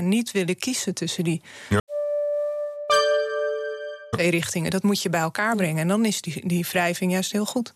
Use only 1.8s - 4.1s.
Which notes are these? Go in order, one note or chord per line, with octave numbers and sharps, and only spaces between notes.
D5
A4 D5 G6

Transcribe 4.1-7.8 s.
twee richtingen. Dat moet je bij elkaar brengen. En dan is die, die wrijving juist heel goed.